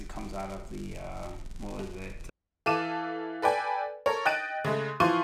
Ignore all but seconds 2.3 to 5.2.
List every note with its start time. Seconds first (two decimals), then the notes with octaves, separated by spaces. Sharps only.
2.66 E3 A4 F5 D6 D#7 E7
3.42 A4 B4 D5 G5 G#5
4.06 A4 A#4 C#5
4.25 D#5 G5 F#6 A6 D7 D#7
4.65 C#3 G#3 A3
5.00 E3 F3 F5 C6 C#6 D#7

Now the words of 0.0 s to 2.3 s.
It comes out of the uh, what is it?